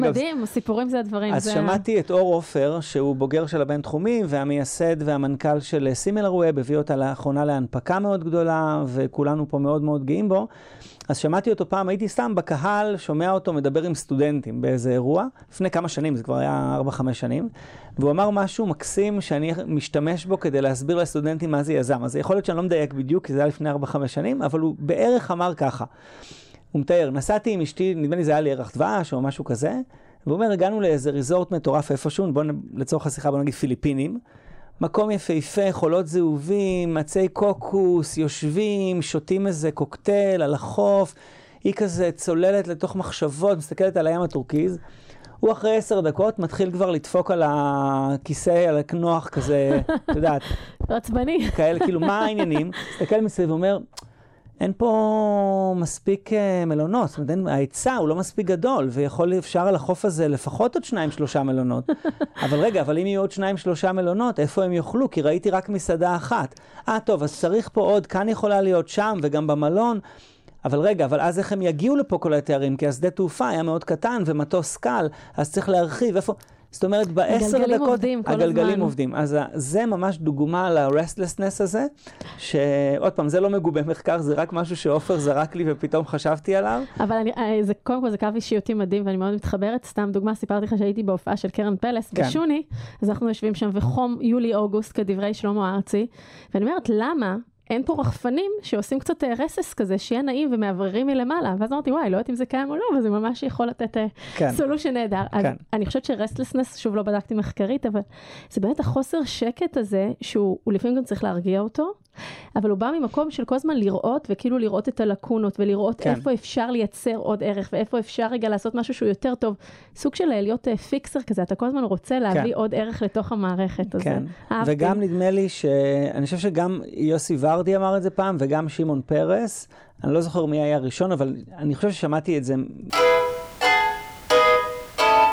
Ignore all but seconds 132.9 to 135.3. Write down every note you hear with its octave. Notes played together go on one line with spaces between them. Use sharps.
E4 G#4 B4
G#4 B4 F#5 A5
G#4 B4 D#5
C#4 E4 A4 D#5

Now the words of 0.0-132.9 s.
מדהים, סיפורים זה הדברים. אז זה- שמעתי את אור עופר, שהוא בוגר של הבינתחומי, והמייסד והמנכ"ל של סימילר ווב, הביא אותה לאחרונה להנפקה מאוד גדולה, וכולנו פה מאוד מאוד גאים בו. אז שמעתי אותו פעם, הייתי סתם בקהל, שומע אותו מדבר עם סטודנטים באיזה אירוע, לפני כמה שנים, זה כבר היה 4-5 שנים, והוא אמר משהו מקסים שאני משתמש בו כדי להסביר לסטודנטים מה זה יזם. אז יכול להיות שאני לא מדייק בדיוק, כי זה היה לפני 4-5 שנים, אבל הוא בערך אמר ככה. הוא מתאר, נסעתי עם אשתי, נדמה לי זה היה לי ירח דבש או משהו כזה, והוא אומר, הגענו לאיזה ריזורט מטורף איפשהו, בואו לצורך השיחה בוא נגיד פיליפינים, מקום יפהפה, חולות זהובים, עצי קוקוס, יושבים, שותים איזה קוקטייל על החוף, היא כזה צוללת לתוך מחשבות, מסתכלת על הים הטורקיז. הוא אחרי עשר דקות מתחיל כבר לדפוק על הכיסא, על הכנוח כזה, את יודעת, עצבני. כאלה, כאילו, מה העניינים? מסתכל מסביב ואומר, אין פה מספיק אה, מלונות, זאת אומרת, אין- ההיצע הוא לא מספיק גדול, ויכול, אפשר על החוף הזה לפחות עוד שניים, שלושה מלונות. אבל רגע, אבל אם יהיו עוד שניים, שלושה מלונות, איפה הם יאכלו? כי ראיתי רק מסעדה אחת. אה, טוב, אז צריך פה עוד, כאן יכולה להיות שם, וגם במלון. אבל רגע, אבל אז איך הם יגיעו לפה כל התארים? כי השדה תעופה היה מאוד קטן, ומטוס קל, אז צריך להרחיב, איפה... זאת אומרת, בעשר הגלגלים דקות... עובדים כל הגלגלים הזמן. עובדים. אז זה ממש דוגמה ל-restlessness הזה, שעוד פעם, זה לא מגובה מחקר, זה רק משהו שעופר זרק לי ופתאום חשבתי עליו. אבל אני, אה, זה, קודם כל זה קו אישיותי מדהים ואני מאוד מתחברת. סתם דוגמה, סיפרתי לך שהייתי בהופעה של קרן פלס כן. בשוני, אז אנחנו יושבים שם וחום יולי-אוגוסט כדברי שלמה ארצי, ואני אומרת, למה? אין פה רחפנים שעושים קצת אה, רסס כזה, שיהיה נעים ומאווררים מלמעלה. ואז אמרתי, וואי, לא יודעת אם זה קיים או לא, אבל זה ממש יכול לתת כן. סולושן נהדר. אז כן. אני חושבת שרסטלסנס, שוב לא בדקתי מחקרית, אבל זה באמת החוסר שקט הזה, שהוא הוא לפעמים גם צריך להרגיע אותו. אבל הוא בא ממקום של כל הזמן לראות, וכאילו לראות את הלקונות, ולראות כן. איפה אפשר לייצר עוד ערך, ואיפה אפשר רגע לעשות משהו שהוא יותר טוב. סוג של להיות אה, פיקסר כזה, אתה כל הזמן רוצה להביא עוד ערך לתוך המערכת. אז כן, אה, אהבתי. וגם נדמה לי ש... אני חושב שגם יוסי ורדי אמר את זה פעם, וגם שמעון פרס. אני לא זוכר מי היה הראשון, אבל אני חושב ששמעתי את זה